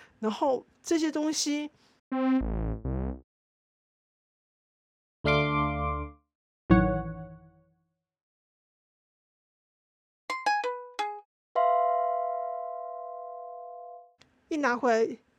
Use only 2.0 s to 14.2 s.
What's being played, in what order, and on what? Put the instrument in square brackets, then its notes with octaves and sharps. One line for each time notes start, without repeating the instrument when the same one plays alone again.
[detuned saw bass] C4
A1
C2
[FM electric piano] D2 A3 D4 F5 C6 D6
[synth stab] A1 F#2 D#3 E3 C#5 F#5
[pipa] C6
G#5
B4
G#4
[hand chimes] B4 E5 F5 C6